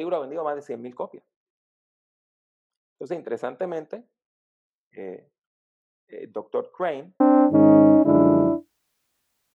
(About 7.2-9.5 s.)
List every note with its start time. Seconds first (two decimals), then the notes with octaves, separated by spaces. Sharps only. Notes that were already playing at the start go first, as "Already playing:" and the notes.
Already playing: C4 D4
7.52 G#2 D#3 G#3 C#4 D#4
8.05 F#2 D3 F3 G#3 D4 E4